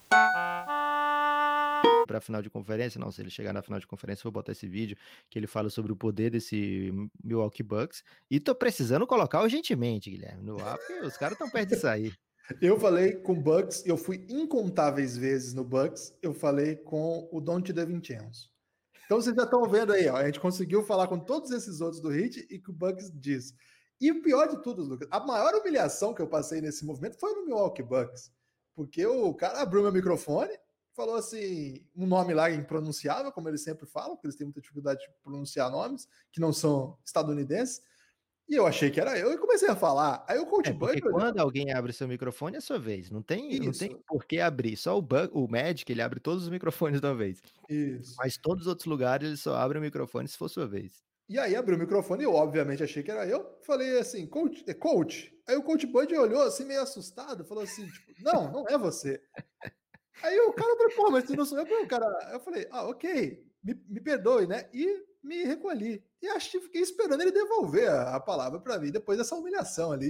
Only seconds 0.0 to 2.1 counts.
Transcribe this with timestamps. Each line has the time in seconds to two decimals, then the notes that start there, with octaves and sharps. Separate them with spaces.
0.12 A3 F#5
0.34 F3
0.69 D4
1.84 B3 A#4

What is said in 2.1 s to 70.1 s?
para a final de conferência. Não, se ele chegar na final de conferência, vou botar esse vídeo que ele fala sobre o poder desse Milwaukee Bucks. E tô precisando colocar urgentemente, Guilherme, no ar, porque os caras estão perto de sair. Eu falei com o Bucks, eu fui incontáveis vezes no Bucks, eu falei com o Dante DeVincenzo. Então vocês já estão vendo aí, ó, a gente conseguiu falar com todos esses outros do Hit e que o Bucks diz. E o pior de tudo, Lucas, a maior humilhação que eu passei nesse movimento foi no Milwaukee Bucks, porque o cara abriu meu microfone, falou assim, um nome lá impronunciável, como eles sempre falam, porque eles têm muita dificuldade de pronunciar nomes que não são estadunidenses. E eu achei que era eu e comecei a falar. Aí o coach é, Bud. Quando alguém abre seu microfone é sua vez. Não tem, não tem por que abrir. Só o, Bug, o Magic ele abre todos os microfones de uma vez. Isso. Mas todos os outros lugares ele só abre o microfone se for sua vez. E aí abriu o microfone e eu, obviamente, achei que era eu. Falei assim, coach, é coach. Aí o coach Bud olhou assim, meio assustado, falou assim: tipo, não, não é você. aí o cara falou, pô, mas tu não sou eu, o cara. Eu falei, ah, ok, me, me perdoe, né? E me recolhi. E acho que fiquei esperando ele devolver a, a palavra para mim depois dessa humilhação ali,